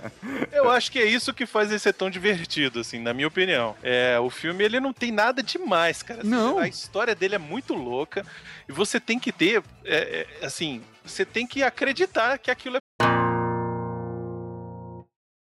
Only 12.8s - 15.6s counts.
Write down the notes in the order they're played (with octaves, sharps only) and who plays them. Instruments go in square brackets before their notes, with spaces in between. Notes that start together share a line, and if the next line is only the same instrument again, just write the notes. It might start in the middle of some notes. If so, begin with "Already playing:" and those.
[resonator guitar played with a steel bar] F2 A#2